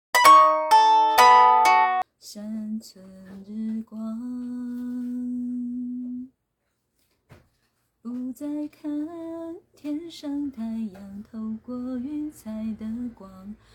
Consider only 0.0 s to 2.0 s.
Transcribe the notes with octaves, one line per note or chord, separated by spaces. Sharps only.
B5
D#4 C#6
A4
B3 B5
F#4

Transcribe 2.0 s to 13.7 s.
山村日光。不再看天上太阳透过云彩的光，